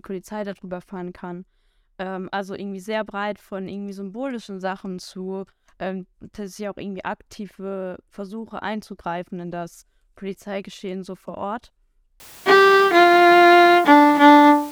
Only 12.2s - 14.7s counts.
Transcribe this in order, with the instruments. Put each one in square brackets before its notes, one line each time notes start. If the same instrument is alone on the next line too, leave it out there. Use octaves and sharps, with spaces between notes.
[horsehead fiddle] G4
F4
D4
D4